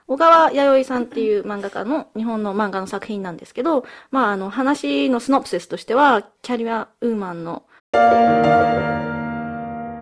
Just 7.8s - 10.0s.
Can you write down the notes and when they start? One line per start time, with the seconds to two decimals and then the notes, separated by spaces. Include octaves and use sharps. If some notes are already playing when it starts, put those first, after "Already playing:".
7.94 A#3 D5 F5
8.11 A#3
8.28 D#3
8.44 D#3 D5 F5
8.61 A#3
8.78 A#3